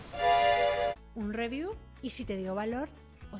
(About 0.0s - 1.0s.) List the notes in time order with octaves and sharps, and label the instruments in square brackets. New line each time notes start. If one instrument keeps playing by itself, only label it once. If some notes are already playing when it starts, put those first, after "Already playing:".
[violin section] G#4 B4 D5 F5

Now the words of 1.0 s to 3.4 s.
un review y si te dio valor, o